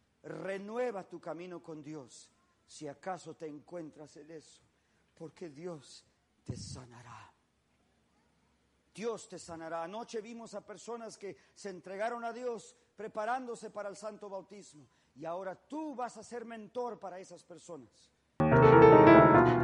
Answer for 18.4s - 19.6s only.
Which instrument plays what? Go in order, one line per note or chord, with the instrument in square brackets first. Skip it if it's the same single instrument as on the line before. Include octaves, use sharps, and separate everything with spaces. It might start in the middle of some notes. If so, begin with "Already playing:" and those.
Already playing: [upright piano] D#2
C3 A#4
A4
E3 A#4
A4
G#3 D#4
E4
D2
E4
B2 F4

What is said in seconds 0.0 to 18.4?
Renueva tu camino con Dios, si acaso te encuentras en eso, porque Dios te sanará. Dios te sanará. Anoche vimos a personas que se entregaron a Dios preparándose para el santo bautismo y ahora tú vas a ser mentor para esas personas.